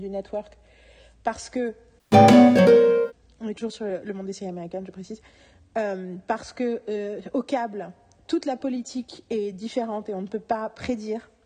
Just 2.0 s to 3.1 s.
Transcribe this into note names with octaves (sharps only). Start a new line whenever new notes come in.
A2 C#3 G#4 B4 D5 G5
B3 C#5 D5 F#5
F#3 C5 C#5
A#4 C5